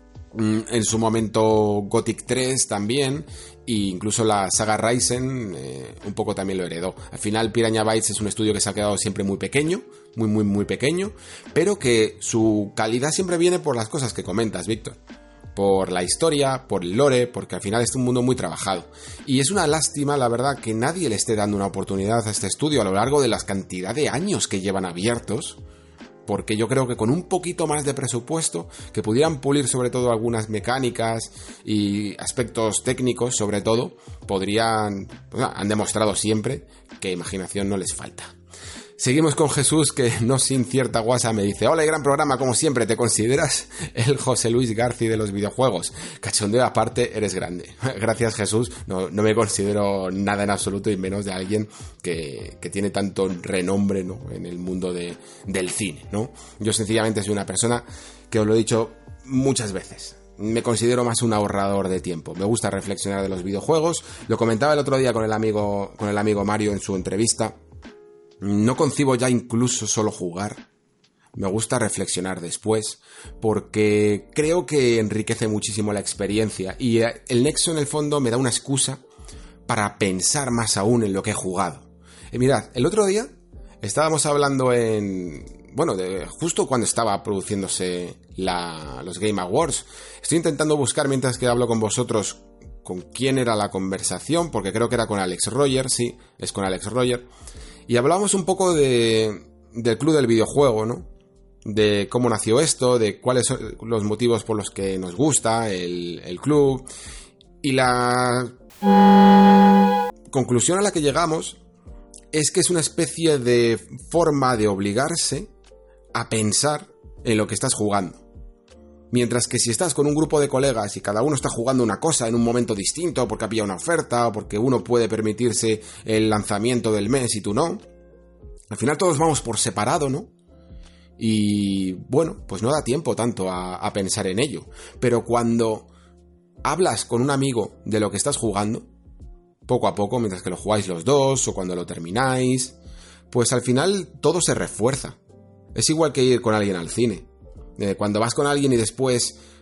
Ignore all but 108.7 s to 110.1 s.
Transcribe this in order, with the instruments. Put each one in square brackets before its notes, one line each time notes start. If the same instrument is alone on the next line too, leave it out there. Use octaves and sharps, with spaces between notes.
[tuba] G3 [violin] B4 G#5